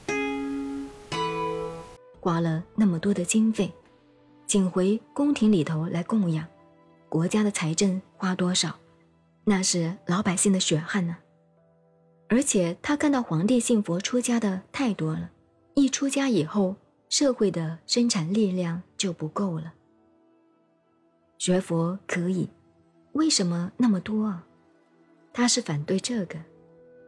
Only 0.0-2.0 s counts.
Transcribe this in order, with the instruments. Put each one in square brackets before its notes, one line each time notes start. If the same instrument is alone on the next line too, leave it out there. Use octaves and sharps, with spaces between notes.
[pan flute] C#4 [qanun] G#4
[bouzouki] E3 B4 [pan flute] A4 [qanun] F#5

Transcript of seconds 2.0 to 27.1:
花了那么多的经费，请回宫廷里头来供养，国家的财政花多少？那是老百姓的血汗呢。而且他看到皇帝信佛出家的太多了，一出家以后。社会的生产力量就不够了。学佛可以，为什么那么多啊？他是反对这个。